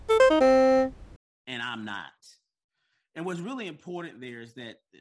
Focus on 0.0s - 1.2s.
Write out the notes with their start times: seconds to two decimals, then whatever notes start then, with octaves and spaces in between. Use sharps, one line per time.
0.09 A4
0.20 C5
0.30 D#4
0.40 C4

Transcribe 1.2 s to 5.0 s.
and I'm not? And what's really important there is that